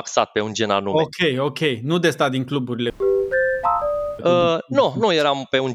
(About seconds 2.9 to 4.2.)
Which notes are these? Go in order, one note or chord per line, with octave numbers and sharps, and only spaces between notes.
G4 B4
C5 G6 A6
F5 A5 A#5 C6 D#6 E6
D5 D#6